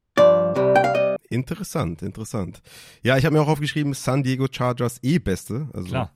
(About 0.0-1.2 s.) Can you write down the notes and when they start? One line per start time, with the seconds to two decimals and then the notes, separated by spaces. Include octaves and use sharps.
0.17 G2 F3 D5
0.55 C2 C3 G3
0.75 G5
0.84 F5
0.94 C3 G3 D#5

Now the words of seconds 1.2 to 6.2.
Interessant, interessant. Ja, ich habe mir auch aufgeschrieben, San Diego Chargers eh beste, also Klar.